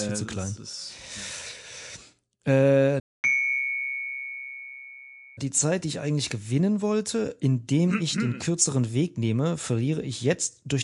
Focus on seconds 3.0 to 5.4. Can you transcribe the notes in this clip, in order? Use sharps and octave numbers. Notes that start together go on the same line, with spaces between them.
C#7 D7